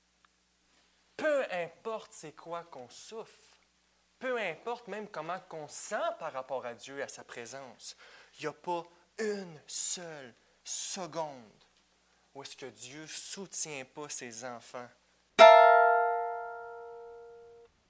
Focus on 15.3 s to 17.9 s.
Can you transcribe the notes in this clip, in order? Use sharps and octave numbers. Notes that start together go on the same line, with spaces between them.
A#4 E5 F5 A5